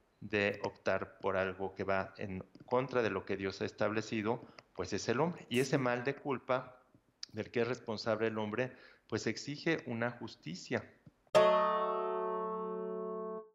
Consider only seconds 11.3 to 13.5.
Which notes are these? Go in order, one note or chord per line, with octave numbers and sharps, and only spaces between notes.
F#3 A3 D#5